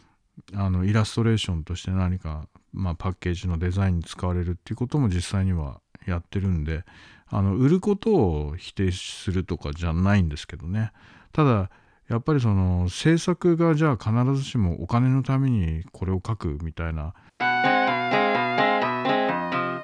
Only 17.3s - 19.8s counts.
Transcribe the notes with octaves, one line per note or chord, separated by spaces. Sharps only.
B2 F#5
G#3 C4
B2 F5
G#3 C4
B2
G#3 C4
B2 E5
G#3 C4
F2 D#5
C3 F3